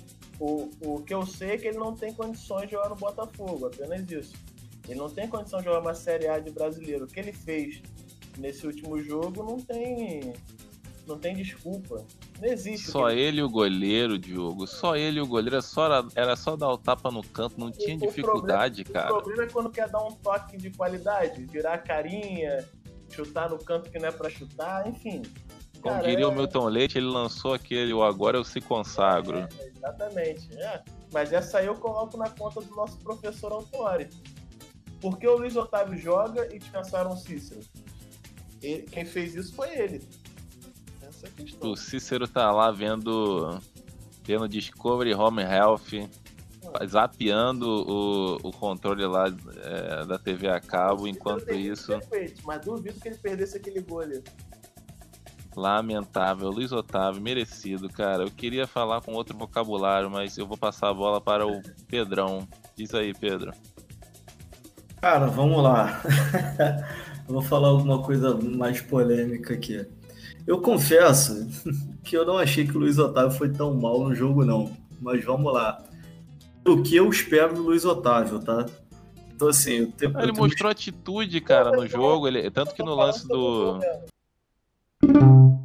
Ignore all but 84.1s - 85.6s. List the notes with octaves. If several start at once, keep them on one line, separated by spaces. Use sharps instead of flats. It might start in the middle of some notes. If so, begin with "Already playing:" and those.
D4
C#4
D4
C3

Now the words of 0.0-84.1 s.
o, o que eu sei é que ele não tem condições de jogar no Botafogo, apenas isso. Ele não tem condição de jogar uma Série A de brasileiro. O que ele fez nesse último jogo não tem não tem desculpa. Não existe. Só ele... ele e o goleiro, Diogo. Só ele e o goleiro. Era só, era só dar o tapa no canto, não tinha o, dificuldade, problema, cara. O problema é quando quer dar um toque de qualidade, virar a carinha, chutar no canto que não é para chutar, enfim. Como Cara, diria é... o Milton Leite, ele lançou aquele O Agora Eu Se Consagro. É, exatamente. É. Mas essa aí eu coloco na conta do nosso professor Autori. Porque o Luiz Otávio joga e dispensaram o Cícero? Ele, quem fez isso foi ele. Essa é a questão. O Cícero tá lá vendo, vendo Discovery Home Health. Zapeando o, o controle lá é, da TV a cabo, enquanto isso. Perfeito, mas duvido que ele perdesse aquele gol ali. Lamentável, Luiz Otávio, merecido, cara. Eu queria falar com outro vocabulário, mas eu vou passar a bola para o Pedrão. Diz aí, Pedro. Cara, vamos lá. eu vou falar alguma coisa mais polêmica aqui. Eu confesso que eu não achei que o Luiz Otávio foi tão mal no jogo, não. Mas vamos lá. O que eu espero do Luiz Otávio, tá? Então, assim. Tenho, ele mostrou atitude, cara, no jogo. Ele, tanto que no lance do